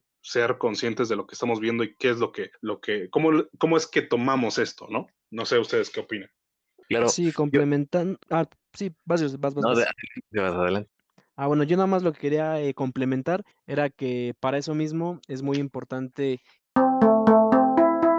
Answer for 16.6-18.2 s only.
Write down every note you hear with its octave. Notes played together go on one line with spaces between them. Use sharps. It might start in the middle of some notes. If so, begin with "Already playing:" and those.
C4
A3
A3
C4
E4
E4